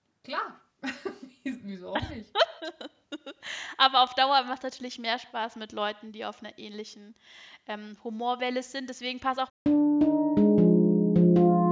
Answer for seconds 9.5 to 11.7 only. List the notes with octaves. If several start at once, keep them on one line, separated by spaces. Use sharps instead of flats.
D4
D#4
G#3
F3
F3
F4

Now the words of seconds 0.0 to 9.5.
klar. Wieso auch nicht? Aber auf Dauer macht es natürlich mehr Spaß mit Leuten, die auf einer ähnlichen ähm, Humorwelle sind. Deswegen passt auch